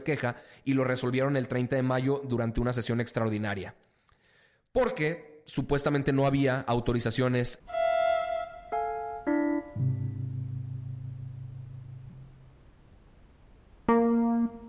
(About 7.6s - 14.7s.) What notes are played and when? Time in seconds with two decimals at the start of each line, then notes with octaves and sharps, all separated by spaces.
7.71 E5 F5
8.72 A4 F5 G#5
9.27 D4 E4 D5 B6
9.76 G#2 C3
13.89 A#3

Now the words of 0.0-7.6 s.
de queja y lo resolvieron el 30 de mayo durante una sesión extraordinaria. Porque supuestamente no había autorizaciones